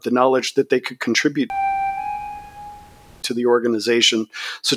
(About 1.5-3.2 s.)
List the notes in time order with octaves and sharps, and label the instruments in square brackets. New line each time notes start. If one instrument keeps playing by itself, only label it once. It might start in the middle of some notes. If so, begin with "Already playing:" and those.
Already playing: [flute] G5
G#5